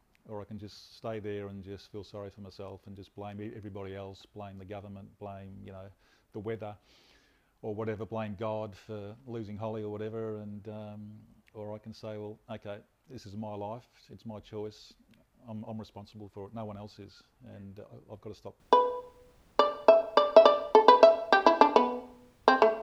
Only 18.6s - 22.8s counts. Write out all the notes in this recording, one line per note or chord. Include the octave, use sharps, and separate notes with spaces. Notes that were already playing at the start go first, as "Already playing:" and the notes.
B4
D5
E5
D5
E5
D5
A4
B4
E5
G4
E4
D4
B3
C4
A3